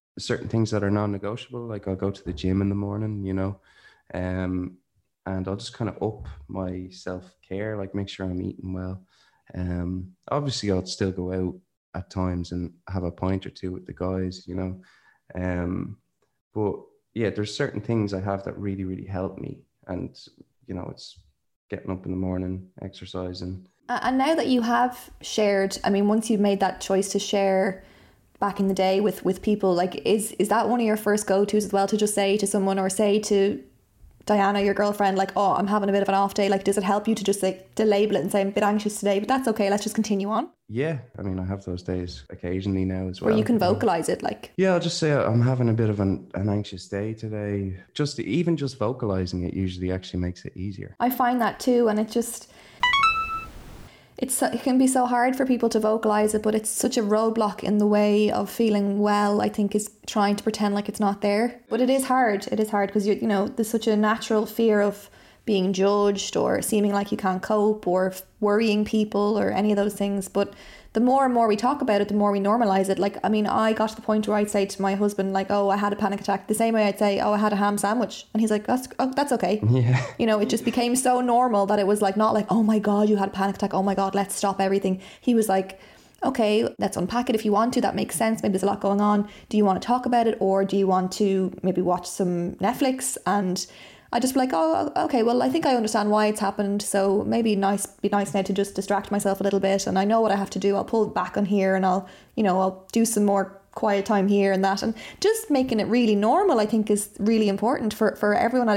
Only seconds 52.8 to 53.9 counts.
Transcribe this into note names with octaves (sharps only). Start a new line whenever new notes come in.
B5
C#6
E6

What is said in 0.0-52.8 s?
certain things that are non-negotiable. Like I'll go to the gym in the morning, you know, um, and I'll just kind of up my self care, like make sure I'm eating well. Um, obviously, I'll still go out at times and have a pint or two with the guys, you know. Um, but yeah, there's certain things I have that really, really help me, and you know, it's getting up in the morning, exercising. And now that you have shared, I mean, once you've made that choice to share back in the day with with people, like is is that one of your first go tos as well to just say to someone or say to Diana, your girlfriend, like, oh, I'm having a bit of an off day. Like, does it help you to just like to label it and say I'm a bit anxious today, but that's okay. Let's just continue on. Yeah, I mean, I have those days occasionally now as well. Where you can vocalize it, like. Yeah, I'll just say uh, I'm having a bit of an, an anxious day today. Just even just vocalizing it usually actually makes it easier. I find that too, and it just